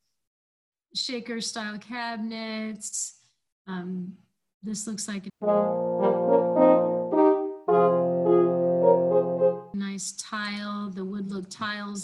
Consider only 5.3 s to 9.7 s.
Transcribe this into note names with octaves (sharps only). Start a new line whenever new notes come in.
A#2 F3 G#3
G3 A#3
A#3 C#4
C4 D#4
D#4 G4
C3 F3 F4 G#4
F4 G#4
A#4 C#5
G#4 C5
G#4 C5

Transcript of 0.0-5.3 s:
shaker style cabinets. Um, this looks like a